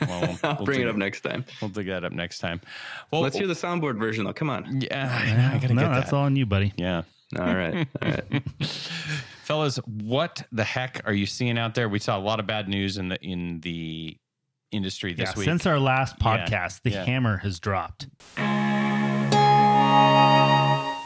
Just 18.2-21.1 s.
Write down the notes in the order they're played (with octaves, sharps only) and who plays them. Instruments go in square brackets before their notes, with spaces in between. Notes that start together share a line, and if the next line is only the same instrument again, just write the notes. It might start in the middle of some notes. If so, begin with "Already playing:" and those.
[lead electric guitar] C#2 G#3
[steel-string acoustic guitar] G#4
[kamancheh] C#4 D#5 [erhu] A#5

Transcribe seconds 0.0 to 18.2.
Well, we'll, I'll we'll bring it up next time. We'll dig that up next time. Well, Let's hear the soundboard version, though. Come on. Yeah, I, I gotta no, get that's that. all on you, buddy. Yeah. All right. All right. fellas what the heck are you seeing out there we saw a lot of bad news in the in the industry this Yeah, week since our last Yeah, podcast, the yeah. hammer has dropped.